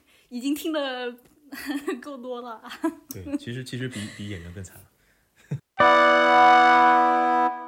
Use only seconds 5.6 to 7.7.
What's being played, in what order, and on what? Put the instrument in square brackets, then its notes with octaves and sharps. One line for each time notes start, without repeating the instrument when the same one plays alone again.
[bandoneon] B3 E4 [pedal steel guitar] D5 [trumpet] F#5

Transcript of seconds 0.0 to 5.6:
已经听的够多了。对，其实其实比比演员更惨。